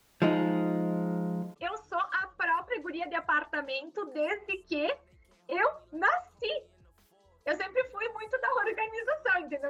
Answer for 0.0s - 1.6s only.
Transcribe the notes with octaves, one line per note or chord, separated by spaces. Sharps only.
F3 G#3 D#4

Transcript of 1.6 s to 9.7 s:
Eu sou a própria guria de apartamento desde que eu nasci. Eu sempre fui muito da organização, entendeu?